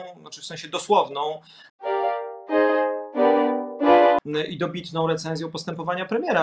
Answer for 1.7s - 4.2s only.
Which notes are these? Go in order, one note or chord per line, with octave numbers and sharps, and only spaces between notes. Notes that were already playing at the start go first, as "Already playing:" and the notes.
G4 A#4 D5 F5
D#4 G#4 C5 D#5
B3 D4 G4 A#4 D5
D4 F4 G#4 B4 D5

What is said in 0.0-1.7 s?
znaczy w sensie dosłowną